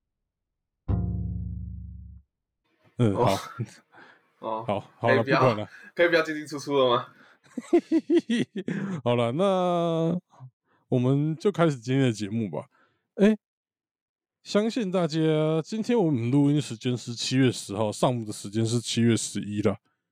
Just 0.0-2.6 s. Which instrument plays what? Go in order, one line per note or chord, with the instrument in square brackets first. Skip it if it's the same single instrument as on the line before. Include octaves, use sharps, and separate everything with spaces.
[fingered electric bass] C#2 G2 A#2 F3